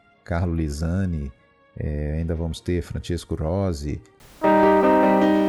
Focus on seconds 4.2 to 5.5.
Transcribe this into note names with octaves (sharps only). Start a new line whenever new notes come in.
G3 D#4
G4
C4 D#4
G3
D#4